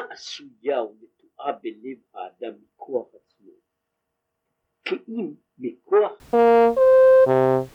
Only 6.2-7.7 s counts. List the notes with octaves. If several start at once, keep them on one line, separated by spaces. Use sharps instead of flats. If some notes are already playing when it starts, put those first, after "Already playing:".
A#3
C5
C3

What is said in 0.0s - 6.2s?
עשויה ונטועה בלב האדם מכוח עצמו, כי אם מכוח